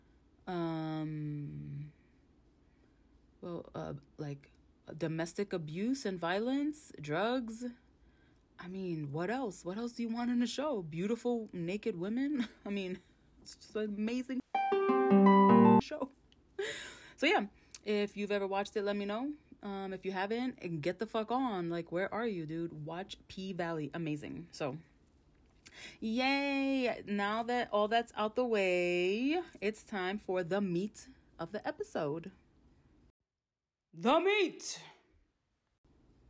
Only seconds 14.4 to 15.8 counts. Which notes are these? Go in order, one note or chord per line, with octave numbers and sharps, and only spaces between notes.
G5
G4
C4
G3
B5
A#2
A5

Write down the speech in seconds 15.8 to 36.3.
show. so, yeah, if you've ever watched it, let me know. Um, if you haven't, get the fuck on. Like, where are you, dude? Watch P Valley. Amazing. So, yay! Now that all that's out the way, it's time for the meat of the episode. The meat!